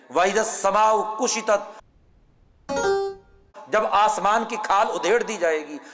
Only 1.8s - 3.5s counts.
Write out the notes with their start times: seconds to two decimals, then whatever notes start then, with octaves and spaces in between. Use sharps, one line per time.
2.69 C#4
2.76 A#4
2.84 G4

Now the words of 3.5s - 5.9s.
جب آسمان کی کھال ادھیڑ دی جائے گی۔